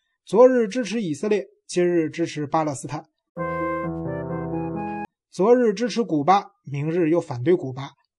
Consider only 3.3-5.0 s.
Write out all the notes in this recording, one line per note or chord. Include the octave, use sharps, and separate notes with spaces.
E2 C5
E3
E2
C3 D5
E2 C5
E3 G#5
G#3 G#5